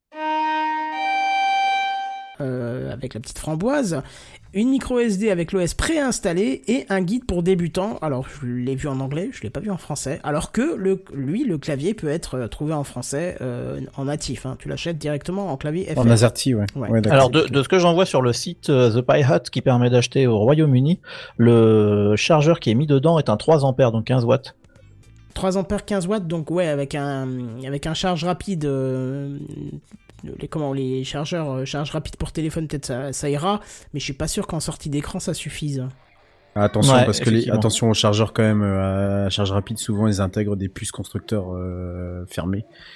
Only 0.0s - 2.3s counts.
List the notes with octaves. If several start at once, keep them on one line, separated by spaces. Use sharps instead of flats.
D#4
G5